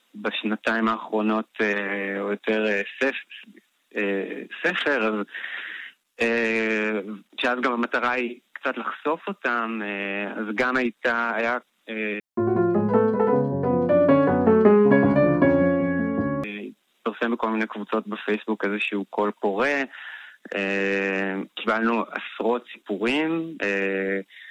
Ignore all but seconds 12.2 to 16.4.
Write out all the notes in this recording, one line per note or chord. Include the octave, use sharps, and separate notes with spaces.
A2 F4
F#4
F3 F4
A2 G#3 G#4
B4
A3 B3 A4
G#3 B4
A4
B3 B4
C#3
F#2
B3 B4
F3
F#2 D4 D5
D3 C#4 C#5
F#2 B3 B4
F#3 A3 A4
G#3 G#4
C#3
C#4 C#5
D2
D4 D5
F3
F2 C#4 C#5
F3
F2
A3
D2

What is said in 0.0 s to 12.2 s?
בשנתיים האחרונות, uh, או יותר uh, ספ, uh, ספר, אז, uh, שאז גם המטרה היא קצת לחשוף אותם, uh, אז גם הייתה, היה,